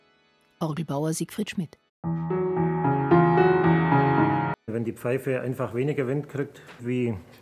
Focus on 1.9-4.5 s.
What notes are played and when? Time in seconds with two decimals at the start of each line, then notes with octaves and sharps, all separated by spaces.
2.04 E2
2.30 F#3
2.57 E2
2.84 C#3
3.11 E2 F4
3.37 F#3 F#4
3.64 E2
3.92 C#3
4.18 G#2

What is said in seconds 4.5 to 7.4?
Wenn die Pfeife einfach weniger Wind kriegt, wie